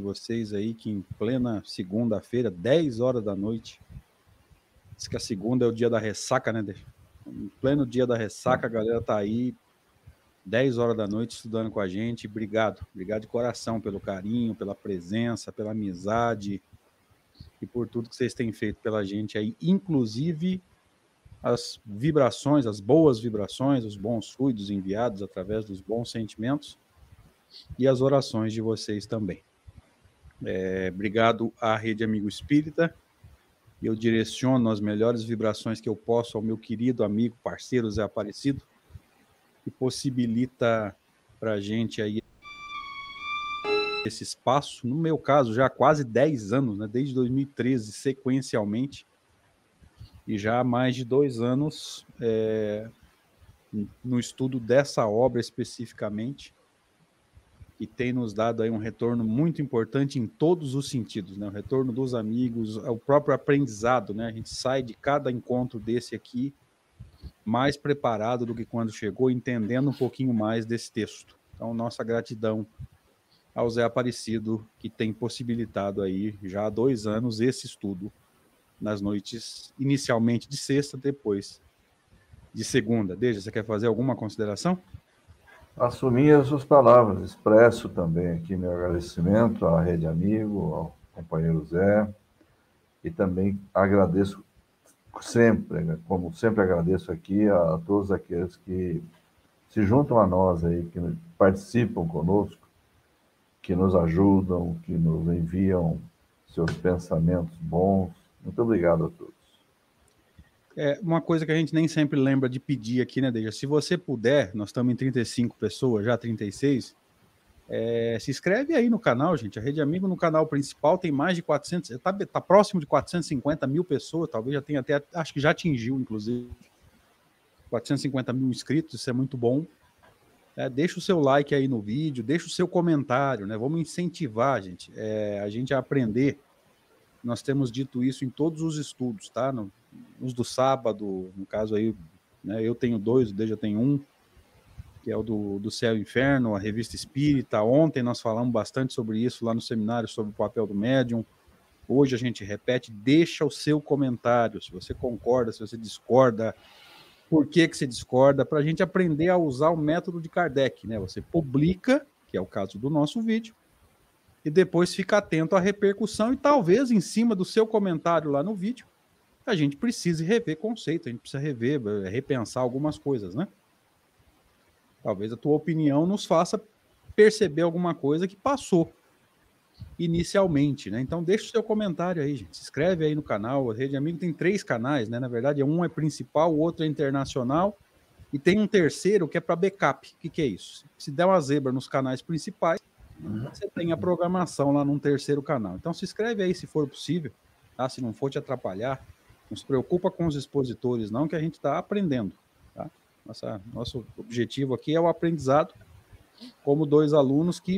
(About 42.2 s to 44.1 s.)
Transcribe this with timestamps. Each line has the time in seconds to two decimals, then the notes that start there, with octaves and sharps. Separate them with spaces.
42.44 D6
42.74 C#6
43.20 D6
43.64 G#4 E6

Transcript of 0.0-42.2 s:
vocês aí que em plena segunda-feira, 10 horas da noite, Diz que a segunda é o dia da ressaca, né? Em pleno dia da ressaca, a galera tá aí 10 horas da noite estudando com a gente. Obrigado, obrigado de coração pelo carinho, pela presença, pela amizade e por tudo que vocês têm feito pela gente aí, inclusive as vibrações, as boas vibrações, os bons fluidos enviados através dos bons sentimentos e as orações de vocês também. É, obrigado à Rede Amigo Espírita, eu direciono as melhores vibrações que eu posso ao meu querido amigo, parceiro Zé Aparecido, que possibilita para a gente aí